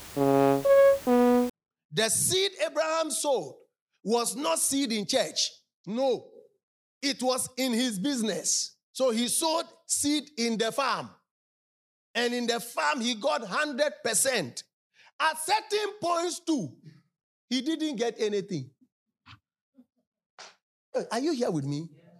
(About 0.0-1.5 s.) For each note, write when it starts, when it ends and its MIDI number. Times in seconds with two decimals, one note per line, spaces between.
0.17 0.56 49
0.65 0.91 73
1.07 1.46 59